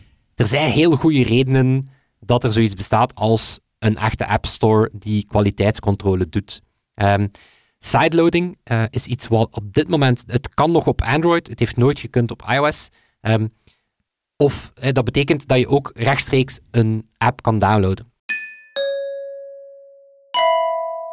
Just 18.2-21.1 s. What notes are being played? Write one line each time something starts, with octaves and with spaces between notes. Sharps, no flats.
A6 D#7
C#5
E5 F5 B5